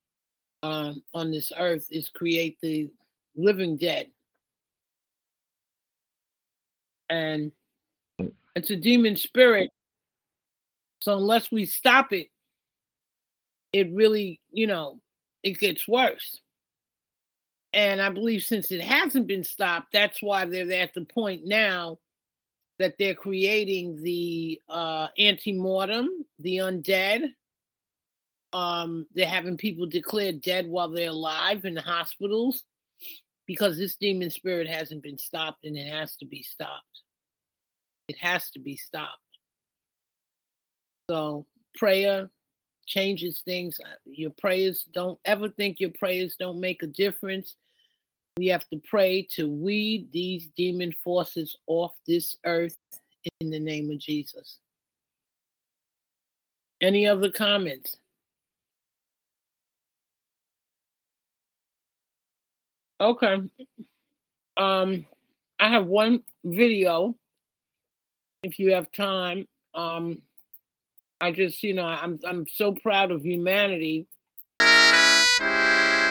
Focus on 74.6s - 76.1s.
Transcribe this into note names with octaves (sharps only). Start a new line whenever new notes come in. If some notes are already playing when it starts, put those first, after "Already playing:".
Already playing: G#3 C#4 E4 A#4
B4
G#3 C#4 E4 G4 C5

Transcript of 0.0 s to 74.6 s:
um, on this earth is create the living dead. And it's a demon spirit. So unless we stop it, it really, you know, it gets worse. And I believe since it hasn't been stopped, that's why they're at the point now that they're creating the uh, anti-mortem, the undead. Um, they're having people declared dead while they're alive in the hospitals because this demon spirit hasn't been stopped and it has to be stopped. It has to be stopped. So prayer changes things. Uh, your prayers don't ever think your prayers don't make a difference. We have to pray to weed these demon forces off this earth in the name of Jesus. Any other comments? Okay. Um, I have one video. If you have time, um, I just, you know, I'm I'm so proud of humanity.